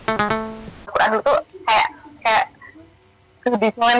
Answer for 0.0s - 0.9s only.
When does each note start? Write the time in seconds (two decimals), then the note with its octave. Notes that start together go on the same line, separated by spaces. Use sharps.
0.08 A3
0.19 G#3
0.30 A3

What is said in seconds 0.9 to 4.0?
Quran dulu tuh kayak kayak kebingungan